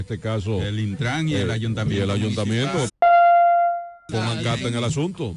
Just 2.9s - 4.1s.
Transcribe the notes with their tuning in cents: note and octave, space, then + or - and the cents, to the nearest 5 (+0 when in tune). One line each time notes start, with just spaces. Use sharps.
F5 -15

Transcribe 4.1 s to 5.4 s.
pongan carta en el asunto.